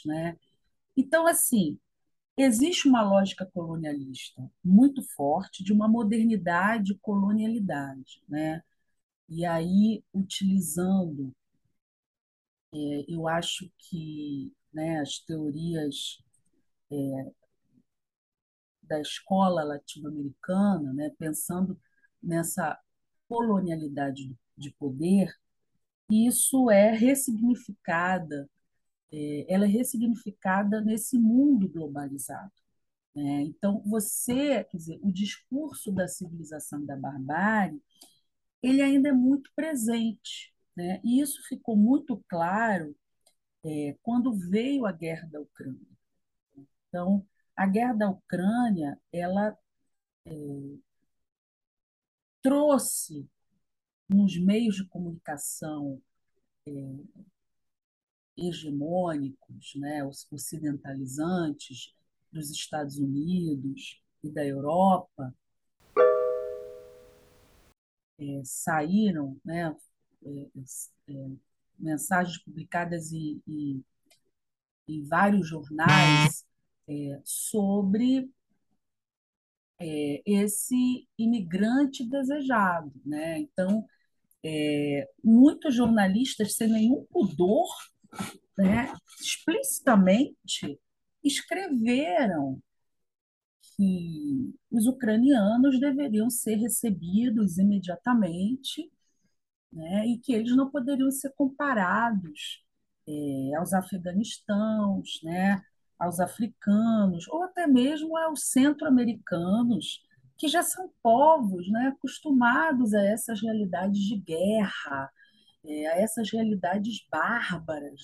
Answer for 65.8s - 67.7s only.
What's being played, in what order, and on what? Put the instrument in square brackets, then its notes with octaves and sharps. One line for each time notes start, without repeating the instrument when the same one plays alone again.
[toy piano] G#4 B4 D#5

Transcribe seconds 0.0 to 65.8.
né? Então, assim, existe uma lógica colonialista muito forte de uma modernidade colonialidade, né? E aí, utilizando, é, eu acho que né, as teorias é, da escola latino-americana, né, pensando nessa colonialidade de poder, isso é ressignificada, é, ela é ressignificada nesse mundo globalizado. Né? Então, você, quer dizer, o discurso da civilização da barbárie, ele ainda é muito presente. Né? E isso ficou muito claro é, quando veio a guerra da Ucrânia. Então, a guerra da Ucrânia, ela é, trouxe nos meios de comunicação é, hegemônicos, né, ocidentalizantes dos Estados Unidos e da Europa,